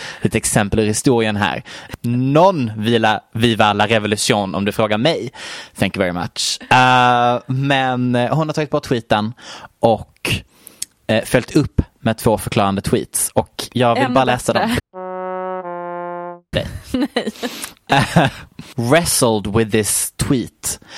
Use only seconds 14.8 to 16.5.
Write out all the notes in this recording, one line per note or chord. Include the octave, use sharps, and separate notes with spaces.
F#3
F3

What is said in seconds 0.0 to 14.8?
lite exempel ur historien här. Non vila, viva la revolution om du frågar mig. Thank you very much. Uh, men hon har tagit bort tweeten och uh, följt upp med två förklarande tweets och jag vill Ännu bara läsa dem för